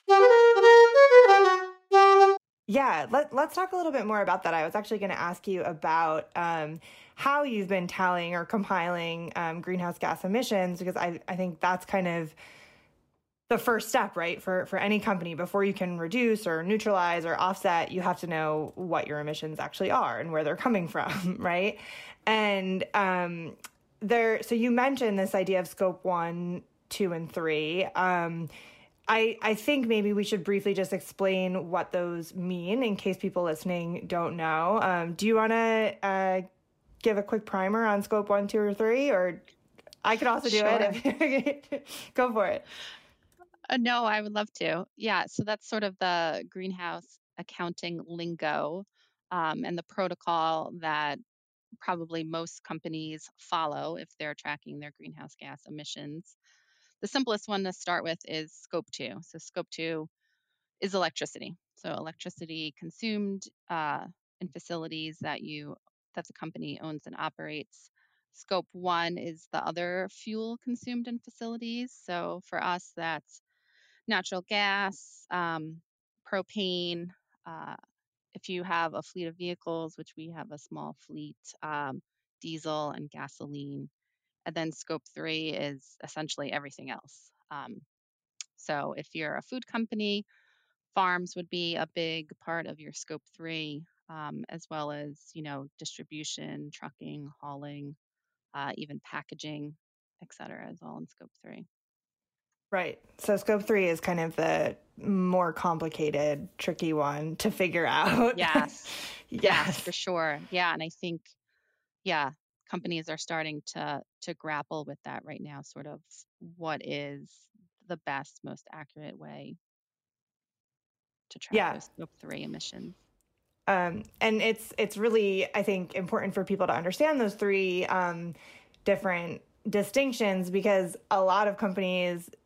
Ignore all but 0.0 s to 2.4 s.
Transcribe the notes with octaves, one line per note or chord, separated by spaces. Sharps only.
G4
B4
A#4
G4
A#4
C#5
B4
A#4
G4
F#4
G4
G4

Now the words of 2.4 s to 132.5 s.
Yeah, let, us talk a little bit more about that. I was actually going to ask you about um, how you've been tallying or compiling um, greenhouse gas emissions, because I, I think that's kind of the first step, right? For, for any company, before you can reduce or neutralize or offset, you have to know what your emissions actually are and where they're coming from, right? And um, there, so you mentioned this idea of scope one, two, and three. Um, I, I think maybe we should briefly just explain what those mean in case people listening don't know. Um, do you want to uh, give a quick primer on scope one, two, or three? Or I could also do sure. it. Go for it. Uh, no, I would love to. Yeah, so that's sort of the greenhouse accounting lingo um, and the protocol that probably most companies follow if they're tracking their greenhouse gas emissions. The simplest one to start with is scope two. So, scope two is electricity. So, electricity consumed uh, in facilities that you that the company owns and operates. Scope one is the other fuel consumed in facilities. So, for us, that's natural gas, um, propane. Uh, if you have a fleet of vehicles, which we have a small fleet, um, diesel and gasoline. And then scope three is essentially everything else. Um, so if you're a food company, farms would be a big part of your scope three, um, as well as you know distribution, trucking, hauling, uh, even packaging, et cetera, is all in scope three. Right. So scope three is kind of the more complicated, tricky one to figure out. Yes. yes. yes, for sure. Yeah, and I think, yeah, companies are starting to to grapple with that right now sort of what is the best most accurate way to track yeah. those scope 3 emissions um, and it's it's really i think important for people to understand those three um, different distinctions because a lot of companies